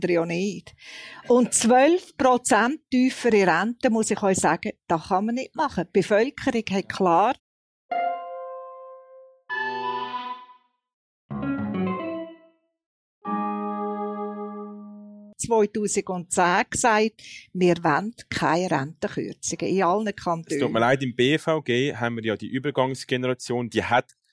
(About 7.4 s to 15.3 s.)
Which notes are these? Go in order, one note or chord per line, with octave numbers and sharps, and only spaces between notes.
C5 F5
B2 B3 F#4 G4 A5 B5
C#2
C#4
G#2
F#3
C5
E4
G#3 D#4 G#4 G#5 D6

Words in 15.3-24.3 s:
2010 gesagt, wir wollen keine Rentenkürzungen in allen Kantonen. Es tut mir leid, im BVG haben wir ja die Übergangsgeneration, die hat